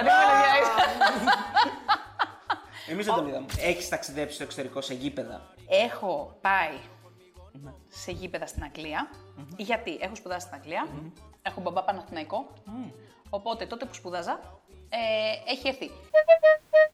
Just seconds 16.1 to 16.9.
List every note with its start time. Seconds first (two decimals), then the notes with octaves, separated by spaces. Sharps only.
16.14 D#5
16.28 E5
16.43 D#5
16.73 D#5